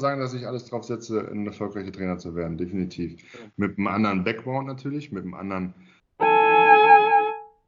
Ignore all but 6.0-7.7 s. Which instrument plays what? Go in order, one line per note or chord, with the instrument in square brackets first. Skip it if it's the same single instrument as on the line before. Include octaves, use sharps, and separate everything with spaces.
[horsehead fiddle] A4 G#5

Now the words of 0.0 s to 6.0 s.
sagen, dass ich alles drauf setze, ein erfolgreicher Trainer zu werden, definitiv. Ja. Mit einem anderen Background natürlich, mit einem anderen